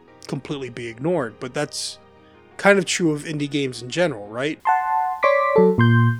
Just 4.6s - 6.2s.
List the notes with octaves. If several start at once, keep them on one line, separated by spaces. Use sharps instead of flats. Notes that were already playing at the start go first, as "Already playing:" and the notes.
F#5 A5 C6
C#5 D5 C6 D6 B6
F#3 A4
A#2 C6 G6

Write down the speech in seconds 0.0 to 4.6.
completely be ignored. But that's kind of true of indie games in general, right?